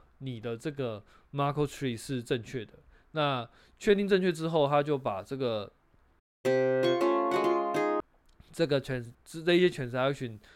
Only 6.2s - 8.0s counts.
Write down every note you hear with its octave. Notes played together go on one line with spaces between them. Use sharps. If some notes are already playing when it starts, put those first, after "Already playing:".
C3 G4
F4 C#6
A3 C#4 F4
G#3 F#4 F#5
F4
D#4 G#4